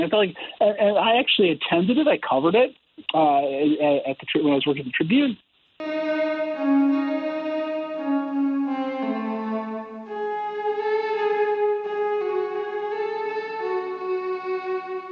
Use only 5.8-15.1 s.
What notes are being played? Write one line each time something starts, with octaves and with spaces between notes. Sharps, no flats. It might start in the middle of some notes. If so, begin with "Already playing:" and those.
Already playing: D#4
C#4
D#4
C#4
C#4
C4
A3
G#4
A4
G#4
G#4
F#4
G#4
A4
A4
F#4
F#4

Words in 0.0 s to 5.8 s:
I felt like, and, and I actually attended it. I covered it uh, at at the when I was working at the Tribune,